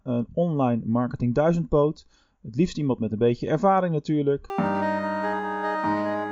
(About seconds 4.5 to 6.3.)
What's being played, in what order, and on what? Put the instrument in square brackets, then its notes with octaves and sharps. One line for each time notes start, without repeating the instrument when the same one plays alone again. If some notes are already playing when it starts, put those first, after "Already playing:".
Already playing: [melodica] G4
[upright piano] G2 [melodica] D#4
[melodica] D#5
D#4
G#4
D#4
D#5
[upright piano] G#2 [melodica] G#3
[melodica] G#4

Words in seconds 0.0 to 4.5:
Een online marketing duizendpoot. Het liefst iemand met een beetje ervaring natuurlijk.